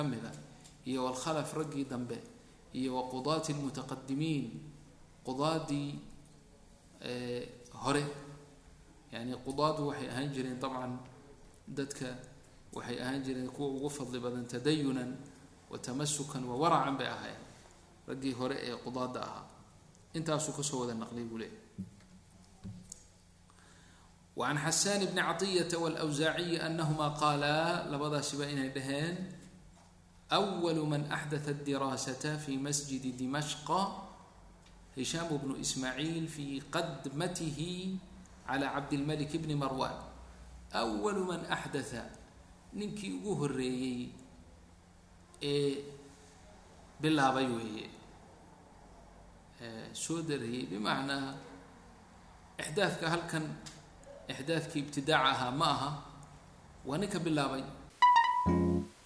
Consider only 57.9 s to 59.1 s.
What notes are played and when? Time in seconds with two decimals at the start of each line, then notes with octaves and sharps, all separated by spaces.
58.02 B5
58.16 A#5
58.24 B5
58.46 F2 F3 G#3 C#4 F4